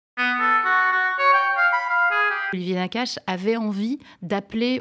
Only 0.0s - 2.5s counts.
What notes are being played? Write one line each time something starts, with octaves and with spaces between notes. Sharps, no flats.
B3
A4
F#4
F#4
C#5
G5
F5
B5
F5
G#4
G4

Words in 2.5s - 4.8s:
Olivier Nakache avaient envie d'appeler